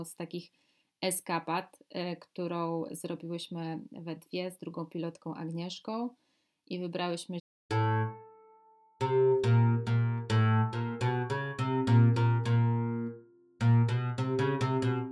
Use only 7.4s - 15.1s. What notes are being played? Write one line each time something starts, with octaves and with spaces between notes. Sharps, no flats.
A2
C3
A#2
A#2
A2
A#2
B2
C#3
C3
A#2
A#2
A#2
A#2
B2
C3
C#3
C3
B2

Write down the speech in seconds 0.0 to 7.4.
z takich eskapad, e, którą zrobiłyśmy we dwie z drugą pilotką Agnieszką i wybrałyśmy